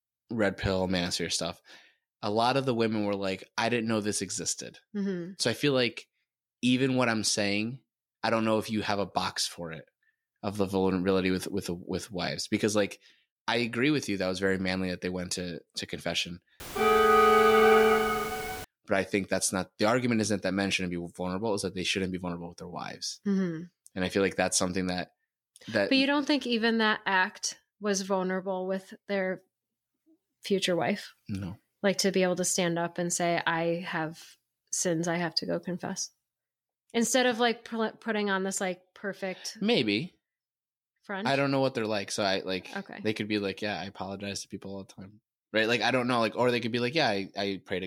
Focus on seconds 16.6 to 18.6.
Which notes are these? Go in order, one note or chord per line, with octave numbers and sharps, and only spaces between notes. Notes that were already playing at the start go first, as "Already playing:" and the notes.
A3 G4 G#4 F#5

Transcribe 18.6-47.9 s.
but I think that's not the argument. Isn't that men shouldn't be vulnerable? Is that they shouldn't be vulnerable with their wives, hmm and I feel like that's something that that but you don't think even that act was vulnerable with their future wife no like to be able to stand up and say i have sins i have to go confess instead of like pu- putting on this like perfect maybe front I don't know what they're like, so I like Okay. they could be like, yeah, I apologize to people all the time, right? Like I don't know, like or they could be like, yeah, I, I pray to